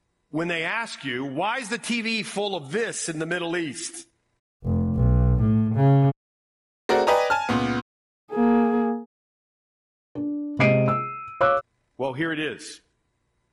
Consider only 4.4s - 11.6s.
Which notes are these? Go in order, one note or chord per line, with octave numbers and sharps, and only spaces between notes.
F1
B1
A2
C#3
A3 C4 F#4 G#4 A#4 D5
B4 D5 D#5 G5 G#5 A#5
G#5 A5 F6
C#2 A#2 B3
A#3 G#4
D4
C3 G#3 D#5 C7 D7 D#7
E6
C#5 F5 D6 E6 F#6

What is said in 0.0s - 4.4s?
when they ask you, why is the TV full of this in the Middle East?